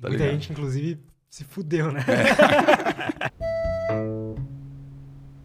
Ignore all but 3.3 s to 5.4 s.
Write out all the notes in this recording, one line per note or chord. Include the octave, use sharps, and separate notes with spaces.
G#2 E5
F#2
A2
C#3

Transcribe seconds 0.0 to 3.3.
Tá Muita ligado? gente, inclusive, se fudeu, né? É.